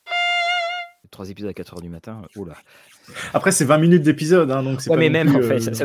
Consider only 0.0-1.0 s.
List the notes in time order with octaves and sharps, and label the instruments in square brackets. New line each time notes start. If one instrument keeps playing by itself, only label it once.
[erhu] F5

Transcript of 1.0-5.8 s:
Trois épisodes à 4 heures du matin, oula. Après, c'est 20 minutes d'épisode, hein, donc c'est ouais, mais même, en fait, ça, ça